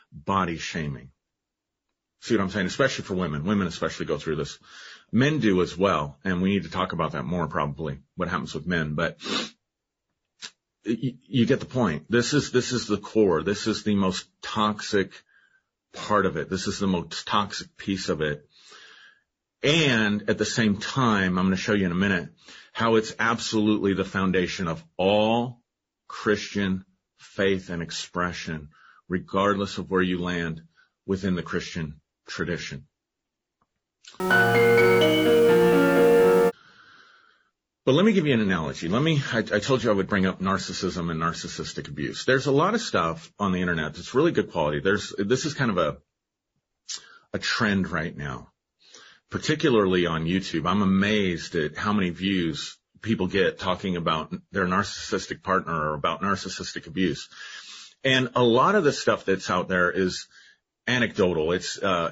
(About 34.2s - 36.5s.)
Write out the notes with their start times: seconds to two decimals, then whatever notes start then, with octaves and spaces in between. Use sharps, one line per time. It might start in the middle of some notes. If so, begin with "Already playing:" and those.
Already playing: F#3
34.30 A#2 F#6
34.54 A#3 C7
34.78 F#3 C#7
35.01 D#4 F#7
35.25 A#3
35.49 F3
35.72 C#4
35.96 A#3
36.20 F#3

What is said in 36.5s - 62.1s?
But let me give you an analogy. Let me, I, I, told you I would bring up narcissism and narcissistic abuse. There's a lot of stuff on the internet that's really good quality. There's, this is kind of a, a trend right now, particularly on YouTube. I'm amazed at how many views people get talking about their narcissistic partner or about narcissistic abuse. And a lot of the stuff that's out there is anecdotal. It's, uh,